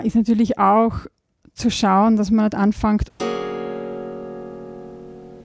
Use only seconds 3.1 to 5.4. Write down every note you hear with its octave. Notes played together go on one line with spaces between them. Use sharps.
D2 F#3 A#3 C#4 G#4 F#5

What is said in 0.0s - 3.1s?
ist natürlich auch zu schauen, dass man halt anfängt,